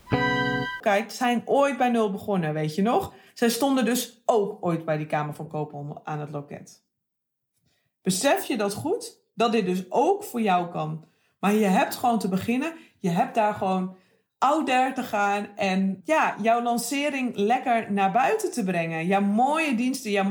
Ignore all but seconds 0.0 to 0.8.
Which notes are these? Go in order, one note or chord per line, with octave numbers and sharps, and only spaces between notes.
B1 C#3 B3 B5 G6